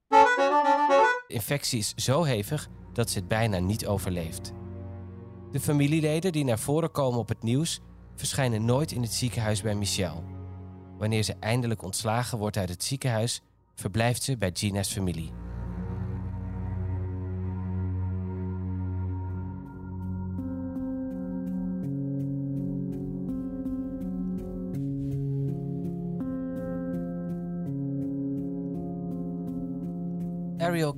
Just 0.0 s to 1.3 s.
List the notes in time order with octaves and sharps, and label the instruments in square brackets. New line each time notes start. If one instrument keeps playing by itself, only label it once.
[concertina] C#4 A4
B4
C#4 F#4 C#5
D4 D5
C#4 D4 D5
D4 D5
C#4 F#4 C#5
A4
B4